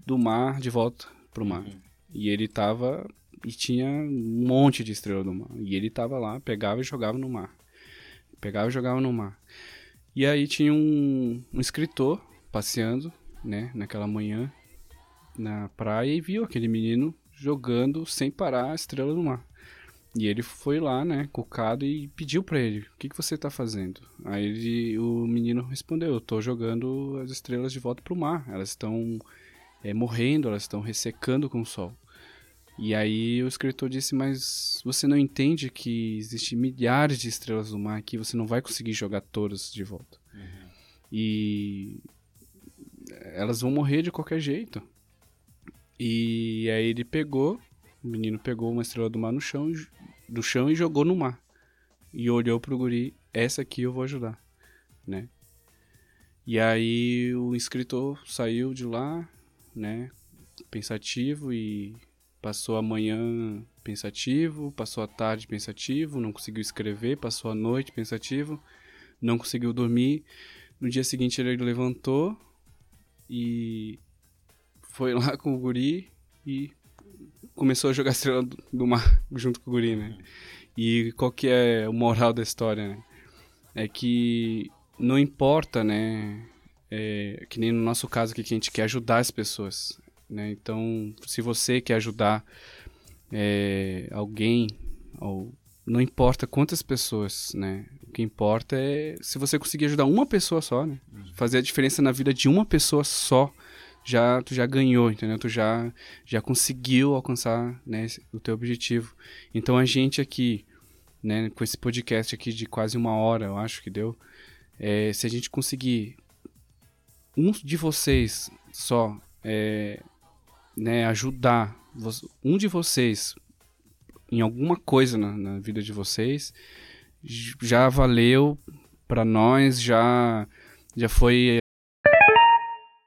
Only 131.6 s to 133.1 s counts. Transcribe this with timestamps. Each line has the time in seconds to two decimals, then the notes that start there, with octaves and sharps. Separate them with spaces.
132.06 D5
132.13 E5
132.21 G#5
132.28 A4
132.36 A#5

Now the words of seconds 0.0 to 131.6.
do mar de volta pro mar. E ele tava e tinha um monte de estrela do mar. E ele tava lá, pegava e jogava no mar. Pegava e jogava no mar. E aí tinha um, um escritor passeando, né, naquela manhã na praia e viu aquele menino jogando sem parar a estrela do mar. E ele foi lá, né, cucado e pediu pra ele: "O que que você tá fazendo?" Aí ele, o menino respondeu: "Eu tô jogando as estrelas de volta pro mar. Elas estão é, morrendo, elas estão ressecando com o sol." E aí o escritor disse: "Mas você não entende que existem milhares de estrelas do mar aqui, você não vai conseguir jogar todas de volta. E elas vão morrer de qualquer jeito." E aí ele pegou, o menino pegou uma estrela do mar no chão, e- do chão e jogou no mar. E olhou pro guri, essa aqui eu vou ajudar, né? E aí o escritor saiu de lá, né, pensativo e passou a manhã pensativo, passou a tarde pensativo, não conseguiu escrever, passou a noite pensativo, não conseguiu dormir. No dia seguinte ele levantou e foi lá com o guri e começou a jogar estrela do, mar junto com o guri, né? E qual que é o moral da história, né? É que não importa, né? É, que nem no nosso caso aqui que a gente quer ajudar as pessoas. Né? Então, se você quer ajudar é, alguém, ou não importa quantas pessoas, né? O que importa é se você conseguir ajudar uma pessoa só, né? Fazer a diferença na vida de uma pessoa só, já tu já ganhou, entendeu? Tu já já conseguiu alcançar, né, o teu objetivo. Então a gente aqui, né, com esse podcast aqui de quase uma hora, eu acho que deu, é, se a gente conseguir um de vocês só, é, né, ajudar um de vocês em alguma coisa na, na vida de vocês, já valeu para nós, já já foi